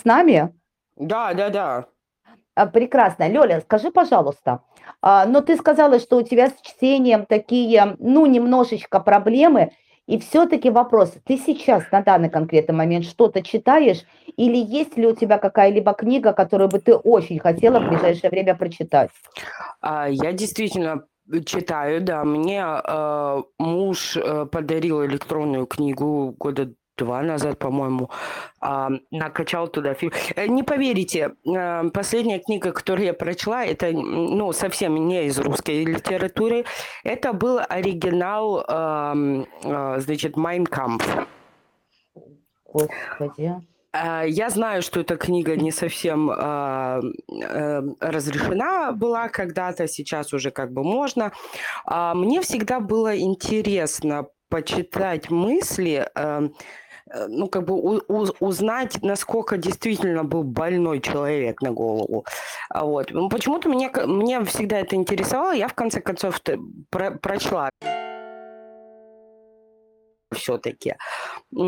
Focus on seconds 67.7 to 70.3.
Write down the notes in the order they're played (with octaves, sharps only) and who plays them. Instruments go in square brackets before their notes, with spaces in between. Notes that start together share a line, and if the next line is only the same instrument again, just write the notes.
[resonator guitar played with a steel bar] A3 F#4 F5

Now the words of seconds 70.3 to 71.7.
все-таки.